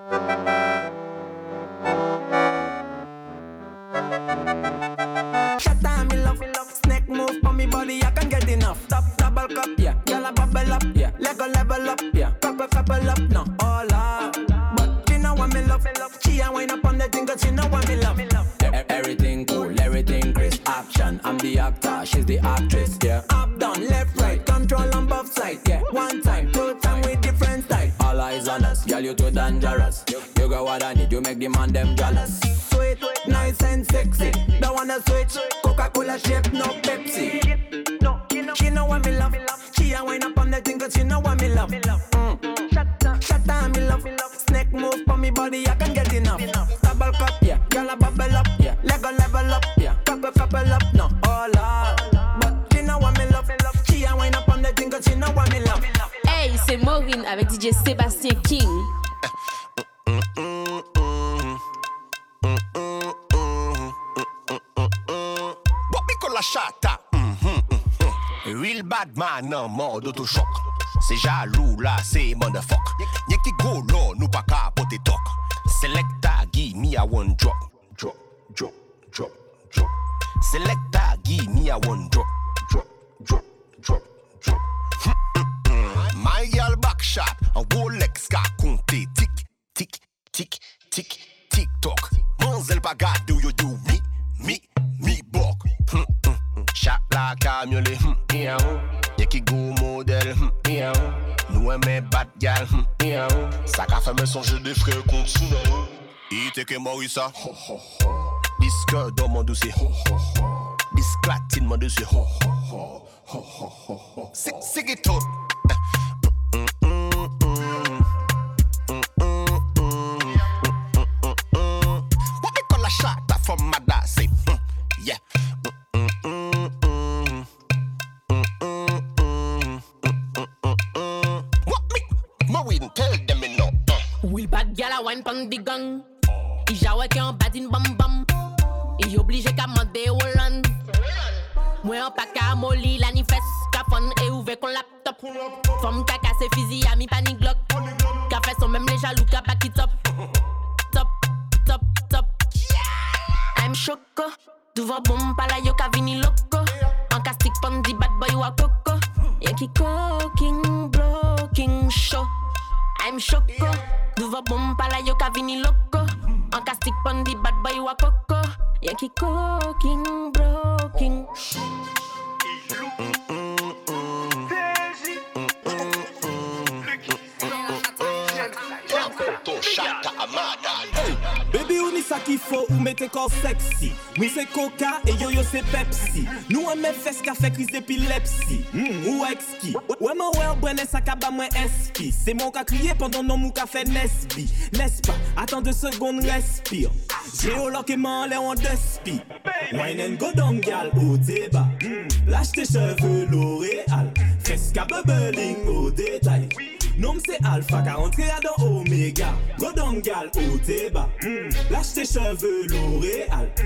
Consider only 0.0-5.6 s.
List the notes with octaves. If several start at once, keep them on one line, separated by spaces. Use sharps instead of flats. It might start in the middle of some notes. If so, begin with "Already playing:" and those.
Already playing: G3
F#2 G4 B4
E5 G5
G3 E5 G5
E3
F#2
G3
E3 F#5 A5
C#4
D5 F#5
E2
D3
E2
G3
D3 C#5 E5
C#5 E5
E2 D5 F#5
D5 F#5
D3 E5 G5
F#5 A5
D3 E5 G5
E5 G5
B3 F#5 A5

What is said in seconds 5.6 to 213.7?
Shut down, me love. We love. Snake move on me body, I can't get enough. Top double cup, Couple couple up, no all up. But she know what me love. She a wine up on the thing 'cause she know what me love. Everything cool, everything crisp. Action, I'm the actor, she's the actress, yeah. Up, down, left, right, control on both sides, yeah. One time, two time with different style. All eyes on us, girl, you too dangerous. You got what I need, you make the man them jealous. Sweet, nice and sexy. Don't wanna switch. Coca-Cola shape, no Pepsi. She know what me love. She a wine up on the thing 'cause she know what me love. Mm. Shut down, me love. Snake move on me body, I can get enough. Double cup, yeah. Girl a bubble up, yeah. Lego level up, yeah. Couple couple up, no all up. But she know what me love. She a wine up on the thing 'cause she know what me love. Hey, c'est Maureen avec DJ Sébastien King. A chata? Mhm, mhm. Real bad man en mode autochoc. C'est jaloux là, c'est motherfuck. femme songe des frères contre Sunao. Ite que Morissa. Disque dans mon dossier. Disclatine mon dossier. C'est tout. pan di gang. I jawe ki an badin bam bam. I oblije ka mande Holland Mwen an pa ka moli la ni fes. Ka fon e ouve kon laptop. Fom ka kase fizi a mi panik glok Ka fe son mem le jalou ka baki top. Top, top, top. I'm choko Duvan bom pala yo ka vini loko. An ka stik pon di bad boy wakoko Yen ki koking, blocking, show. I'm choco. Duva bomba la yo vini loco. Un castic pon di bad boy wa coco. Yankee cooking, broken. Amada. Founi sa ki fo ou mette kor seksi. Mwen se koka e yo yo se pepsi. Nou an men fes ka fe kriz epilepsi. Mm, Ou ekski Ou mwen wè an brene sa ka ba mwen eski. Se mwen ka kriye pandan nan mou ka fe nesbi. Nespa, atan de segonde respire. Geolok e man le an despi. Wine and go down gal ou deba hmm, Lache te cheve l'oreal Fes ka bubbling ou deba Alpha, car rentré à dans Omega. Go down gal au débat. Mm. Lâche tes cheveux l'Oréal.